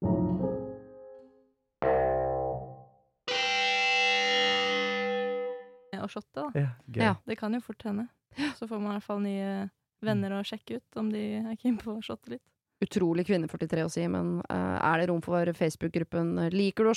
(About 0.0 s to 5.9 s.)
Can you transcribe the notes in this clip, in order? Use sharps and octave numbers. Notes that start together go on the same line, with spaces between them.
F1 B1 A2 F3 A#5
C4 G#4
C2
B4 G5